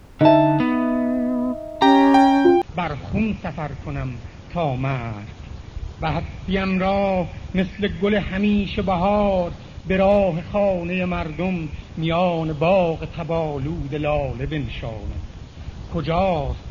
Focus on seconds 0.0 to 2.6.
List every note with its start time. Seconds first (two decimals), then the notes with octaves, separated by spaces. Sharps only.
0.21 D3 D#4 E5 A5
0.60 B3
1.82 C#4 G4 G5 A#5
2.14 G5
2.44 F4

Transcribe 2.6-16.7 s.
بر خون سفر کنم تا مرد و هستیم را مثل گل همیشه بهار به راه خانه مردم میان باغ تبالود لاله بنشانم. کجاست